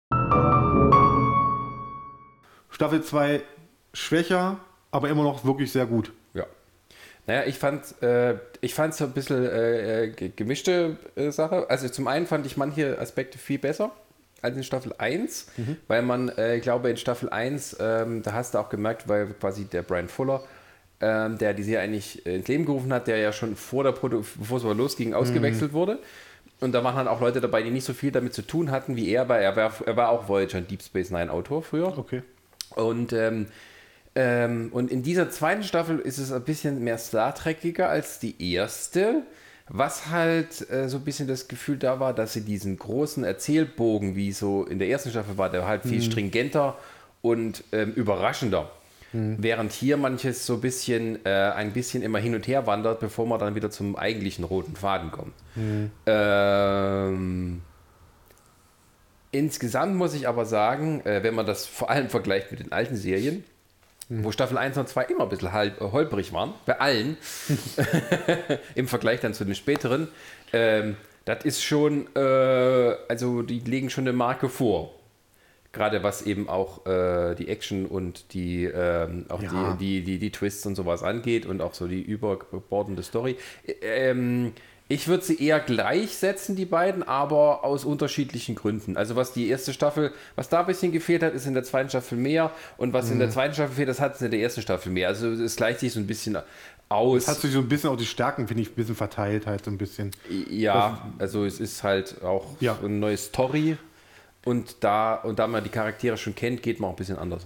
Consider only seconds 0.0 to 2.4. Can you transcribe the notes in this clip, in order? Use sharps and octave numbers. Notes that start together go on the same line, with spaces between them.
E1 E6
E2 D3 A3 D6
E1 D6
D2 C#3 F#3 A3
E1 C#6